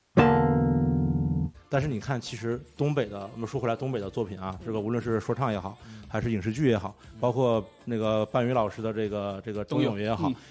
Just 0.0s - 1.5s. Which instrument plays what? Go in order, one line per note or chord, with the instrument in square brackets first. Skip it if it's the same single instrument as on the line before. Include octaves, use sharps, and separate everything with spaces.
[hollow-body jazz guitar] B1 E2 D3 A#3 A5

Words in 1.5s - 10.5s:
但是你看，其实东北的，我们说回来，东北的作品啊，这个无论是说唱也好，还是影视剧也好，包括那个半宇老师的这个这个冬泳也好，